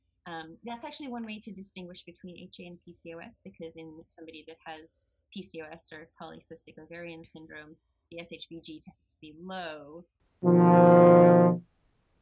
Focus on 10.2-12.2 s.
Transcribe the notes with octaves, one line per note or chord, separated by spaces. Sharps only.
B2 D#3 F3